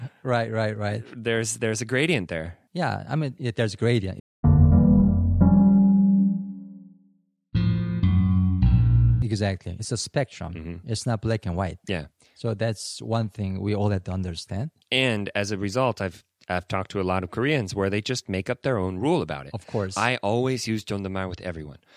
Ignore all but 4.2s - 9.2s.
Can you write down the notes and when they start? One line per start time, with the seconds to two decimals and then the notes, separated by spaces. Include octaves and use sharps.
4.44 F#1 E2 D3 A#3
4.72 F1 E3 G3 A#3
4.98 F1
5.41 F3 G3 C#4
7.55 A2 F3
8.03 F#2
8.62 A#1 G#2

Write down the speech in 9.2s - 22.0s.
Exactly. It's a spectrum. Mm-hmm. It's not black and white. Yeah. So that's one thing we all have to understand. And as a result, I've I've talked to a lot of Koreans where they just make up their own rule about it. Of course. I always use Jondamar with everyone.